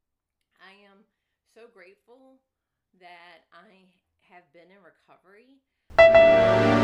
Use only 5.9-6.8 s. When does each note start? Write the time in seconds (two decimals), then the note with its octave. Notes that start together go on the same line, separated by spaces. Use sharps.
5.98 A2 F#3 A#3 D4 G4 E5
6.15 E5